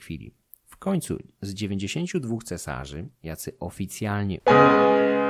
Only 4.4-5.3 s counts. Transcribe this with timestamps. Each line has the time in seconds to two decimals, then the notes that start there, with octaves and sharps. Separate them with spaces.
4.47 C#3 G#3 B3 G#5